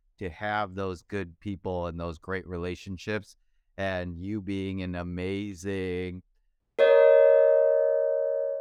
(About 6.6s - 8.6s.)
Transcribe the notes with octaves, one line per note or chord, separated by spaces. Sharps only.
A#4 C#5 D#5